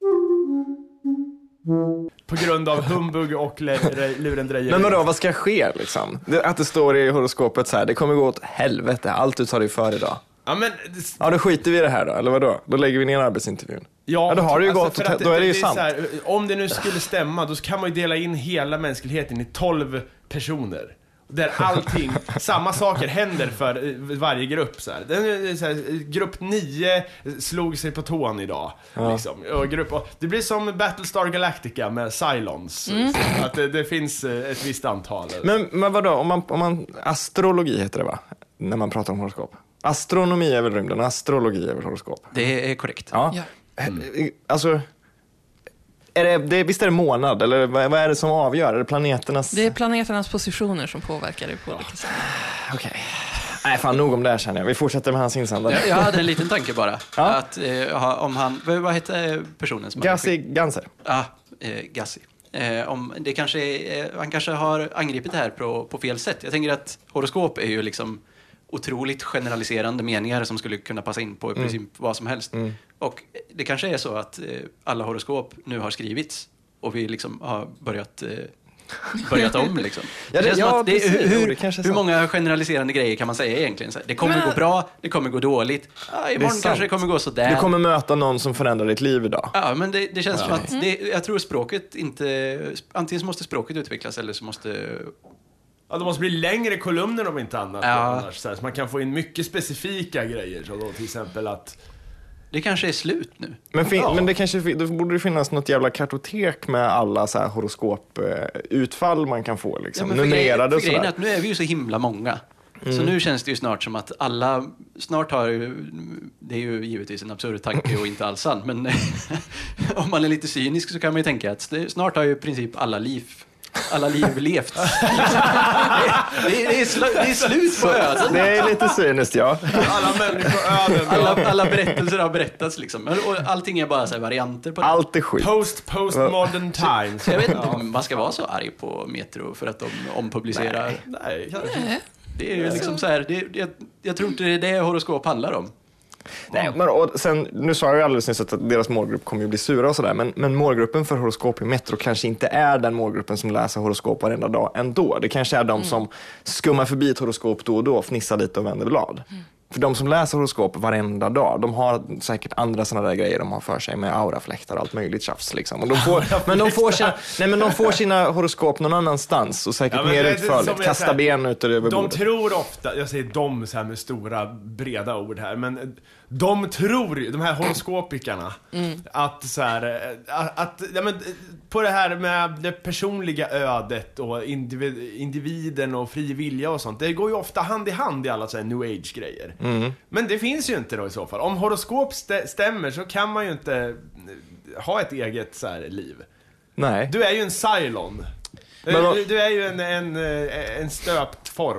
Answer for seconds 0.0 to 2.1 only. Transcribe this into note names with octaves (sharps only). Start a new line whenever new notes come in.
G4
F4
F4
C#4
C#4
E3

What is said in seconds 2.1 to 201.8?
på grund av humbug och lurendrejeri. Men vadå, vad ska ske liksom? Det, att det står i horoskopet så här, det kommer gå åt helvete, allt du tar dig för idag. Ja, men, Ja, då skiter vi i det här då, eller vadå? Då lägger vi ner arbetsintervjun. Ja, Ja, då har det ju alltså, gått att då är det ju sant. så här, om det nu skulle stämma, då kan man ju dela in hela mänskligheten i 12 personer. Där allting, samma saker händer för eh, varje grupp. Så här. Den, är så här, eh, grupp 9 slog sig på tån idag. Liksom. Och grupp, och det blir som Battlestar Galactica med Cylons. Så Att det, det finns eh, ett visst antal. Men, men vadå, om man, om man, astrologi heter det va? När man pratar om horoskop. Astronomi är väl rymden, astrologi är väl horoskop? Det är korrekt. Ja. Ja. Eh, Alltså, är det, det, visst är det månad, eller vad, är det som avgör? Är det planeternas... Det är planeternas positioner som påverkar det på olika sätt. Okej. Nej, fan nog om det här känner jag. Vi fortsätter med hans insändare. Jag, jag hade en liten tanke bara. Ja. Att, eh, ha- om han, vad hette personen som Gassi Ganser. Ja, eh, Gassi. Eh, om det kanske är, eh, han kanske har angripit det här på, på fel sätt. Jag tänker att horoskop är ju liksom otroligt generaliserande meningar som skulle kunna passa in på i princip vad som helst. Och det kanske är så att eh, alla horoskop nu har skrivits och vi liksom har börjat, eh, börjat om. Liksom. Ja, det- som ja, det, precis. hur, Jo, det hur många generaliserande grejer kan man säga egentligen? Det kommer Men- gå bra, det kommer gå dåligt. Ja, imorgon sant. kanske det kommer gå sådär. Du kommer möta någon som förändrar ditt liv idag. Ja, men det, det känns som att det, jag tror språket inte... Antingen så måste språket utvecklas eller så måste... Ja, det måste bli längre kolumner om inte annat. Ja. Annars, så, här, så man kan få in mycket specifika grejer. Så då till exempel att... Det kanske är slut nu. Men, fin- Ja. men det kanske, då borde det finnas något jävla kartotek med alla så här horoskoputfall man kan få. Liksom. för Numrerade och för grejen är sådär. att nu är vi ju så himla många. Så nu känns det ju snart som att alla, snart har ju, det är ju givetvis en absurd tanke och inte alls sant, men om man är lite cynisk så kan man ju tänka att snart har ju i princip alla liv, alla liv levt. det, är, det, är slu, det är slut på öden. Det är lite cyniskt, ja. Alla människoöden. Alla, alla berättelser har berättats liksom. Och allting är bara så här varianter på det. Allt är skit. Post, post modern times. Jag vet inte om man ska vara så arg på Metro för att de ompublicerar. Nej. Nej. Det är ju liksom så här, det, jag, jag tror inte det är det horoskop handlar om. Nej, men, och sen, nu sa jag ju alldeles nyss att deras målgrupp kommer ju bli sura och sådär, men, men målgruppen för horoskop i Metro kanske inte är den målgruppen som läser horoskop varenda dag ändå. Det kanske är de som skummar förbi ett horoskop då och då, fnissar lite och vänder blad. För de som läser horoskop varenda dag, de har säkert andra sådana där grejer de har för sig med aurafläktar och allt möjligt tjafs. Liksom. Och de får, men, de får sina, nej, men de får sina horoskop någon annanstans och säkert Ja, mer utförligt. Kasta säger, ben ut över De bordet. tror ofta, jag säger de så här med stora breda ord här, men de tror de här horoskopikerna, att så här, eh, att, ja, men, eh, på det här med det personliga ödet och individ, individen och fri vilja och sånt, det går ju ofta hand i hand i alla så här new age-grejer. Men det finns ju inte då i så fall. Om horoskop stä- stämmer så kan man ju inte eh, ha ett eget så här liv. Nej. Du är ju en Cylon. Men vad- du, du är ju en, en, eh, en stöpt form.